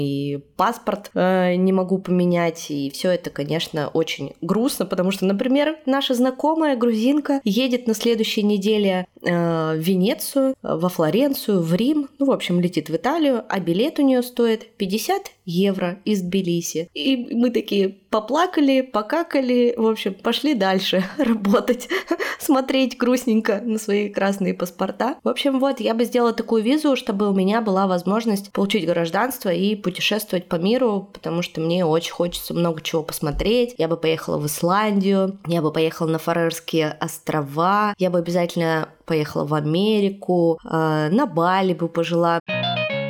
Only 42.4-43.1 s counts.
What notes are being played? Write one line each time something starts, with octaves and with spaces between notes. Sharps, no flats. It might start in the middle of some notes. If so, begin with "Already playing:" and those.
B2 F#3 D#5
F5
D#5
C#3 G#3 C#5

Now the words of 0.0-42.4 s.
и паспорт э, не могу поменять, и все это, конечно, очень грустно, потому что, например, наши знакомая грузинка едет на следующей неделе э, в Венецию, во Флоренцию, в Рим, ну, в общем, летит в Италию, а билет у нее стоит 50 евро из Тбилиси. И мы такие поплакали, покакали, в общем, пошли дальше работать, смотреть грустненько на свои красные паспорта. В общем, вот, я бы сделала такую визу, чтобы у меня была возможность получить гражданство и путешествовать по миру, потому что мне очень хочется много чего посмотреть. Я бы поехала в Исландию, я бы поехала на Фарерские острова, я бы обязательно поехала в Америку, э, на Бали бы пожила,